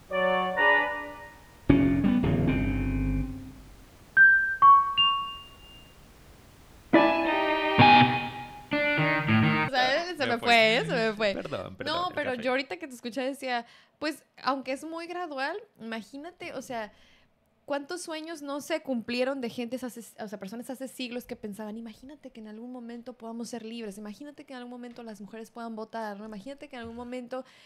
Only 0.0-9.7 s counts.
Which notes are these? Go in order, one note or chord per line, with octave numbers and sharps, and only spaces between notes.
F#3 C#5 D5
D4 G#4 B4 A#5
F1 A#2 C#4
G3 A#3 B3
D1 E2 C#3
G1 C#3 C4
G6
C#6
F7
E4 D5 G#5 A5
D#4 G4
B2 G#5
D4
D#3
A2
D#3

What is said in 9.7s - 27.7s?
sea, se Me me fue. fue, se me fue. Perdón, perdón. No, pero café. yo ahorita que te escuché decía, pues, aunque es muy gradual, imagínate, o sea, cuántos sueños no se cumplieron de gente hace, o sea, personas hace siglos que pensaban, imagínate que en algún momento podamos ser libres, imagínate que en algún momento las mujeres puedan votar, ¿no? Imagínate que en algún momento,